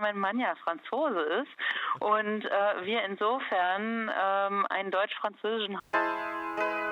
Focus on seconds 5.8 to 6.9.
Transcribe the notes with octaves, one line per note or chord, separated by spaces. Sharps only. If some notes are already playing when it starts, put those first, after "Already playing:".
G#3 E4 C5 A5
G#3 B4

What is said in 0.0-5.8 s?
mein Mann ja Franzose ist und äh, wir insofern ähm, einen deutsch-französischen